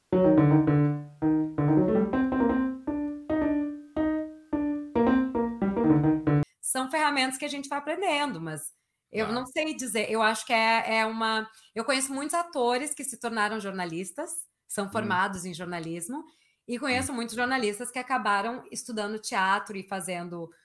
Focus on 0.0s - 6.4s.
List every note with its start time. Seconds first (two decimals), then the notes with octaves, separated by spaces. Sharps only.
0.12 F#3
0.24 D#3
0.37 D3
0.51 D#3
0.67 D3
1.22 D#3
1.58 D3
1.68 D#3
1.77 F#3
1.88 A3
1.95 G3
2.13 C4
2.32 C4
2.40 A#3
2.49 C4
2.87 D4
3.30 D#4
3.41 D4
3.96 D#4
4.53 D4
4.95 A#3
5.07 C4
5.35 A#3
5.62 G3
5.76 A#3
5.84 D#3
5.90 D3
6.03 D#3
6.27 D3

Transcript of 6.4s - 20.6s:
são ferramentas que a gente vai aprendendo, mas eu Claro. não sei dizer. Eu acho que é, é uma. Eu conheço muitos atores que se tornaram jornalistas, são formados em jornalismo, e conheço muitos jornalistas que acabaram estudando teatro e fazendo